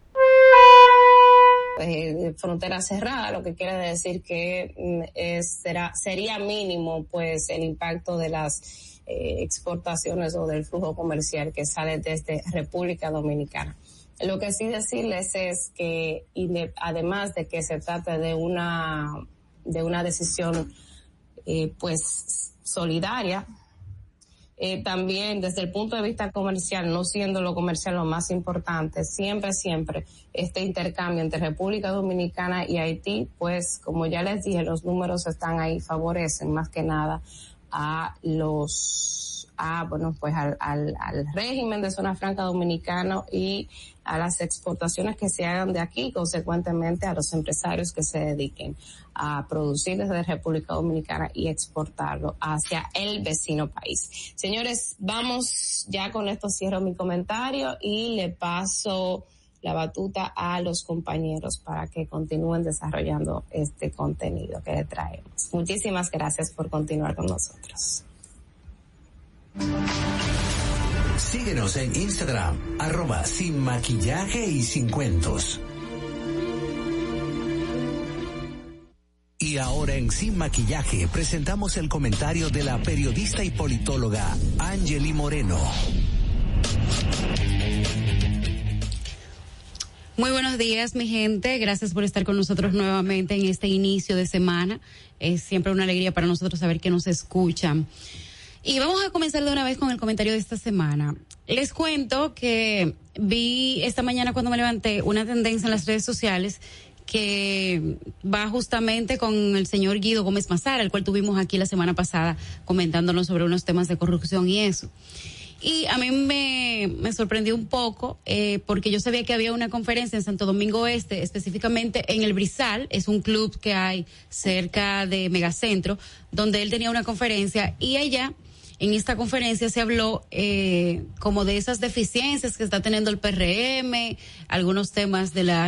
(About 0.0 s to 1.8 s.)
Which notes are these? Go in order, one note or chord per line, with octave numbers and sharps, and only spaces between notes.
C5
B4
B4